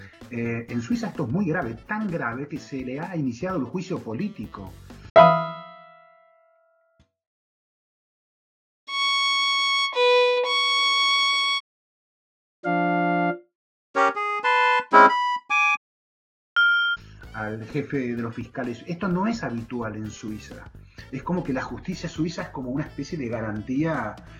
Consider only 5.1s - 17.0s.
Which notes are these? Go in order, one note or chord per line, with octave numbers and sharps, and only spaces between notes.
E5 F5 B5 D#6
C#6
B4
C#6
F3 D4 F5
C#4 G4 A#4 C#5
G#4
B4 A5 C6
G#3 C4 C#4 E4
B5
G#5 D6
F6